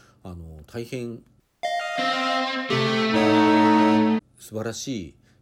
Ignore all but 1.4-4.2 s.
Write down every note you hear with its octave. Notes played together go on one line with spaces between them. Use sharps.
D#5 F5
C4
C3 A3 G4
A2 D#4 C#5 F#5